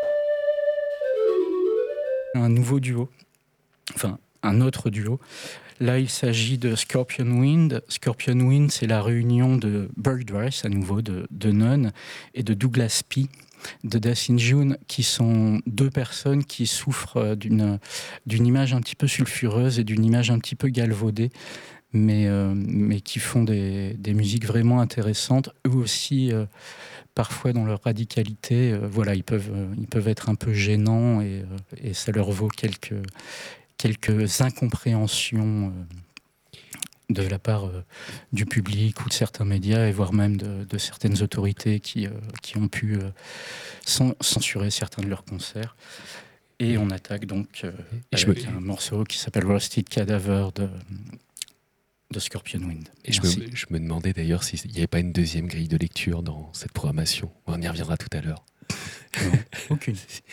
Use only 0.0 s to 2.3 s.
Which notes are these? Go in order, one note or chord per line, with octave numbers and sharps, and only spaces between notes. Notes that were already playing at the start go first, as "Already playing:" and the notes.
Already playing: D5
D5
C5
A4
F#4
E4
F#4
A4
B4
D5
C5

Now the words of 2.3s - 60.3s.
un nouveau duo, enfin un autre duo, Là, il s'agit de Scorpion Wind. Scorpion Wind, c'est la réunion de Bird Rice, à nouveau, de, de et de Douglas P de Dacin June, qui sont deux personnes qui souffrent d'une d'une image un petit peu sulfureuse et d'une image un petit peu galvaudée, mais, euh, mais qui font des, des, musiques vraiment intéressantes. Eux aussi, euh, parfois dans leur radicalité, euh, voilà, ils peuvent, ils peuvent être un peu gênants et, et ça leur vaut quelques, quelques incompréhensions euh, de la part euh, du public ou de certains médias et voire même de, certaines autorités qui, euh, qui ont pu censurer certains de leurs concerts. Et on attaque donc avec un morceau qui s'appelle Rusted Cadaver de, de Scorpion Wind. Et je me, je me, demandais d'ailleurs s'il n'y avait pas une deuxième grille de lecture dans cette programmation. On y reviendra tout à l'heure. aucune.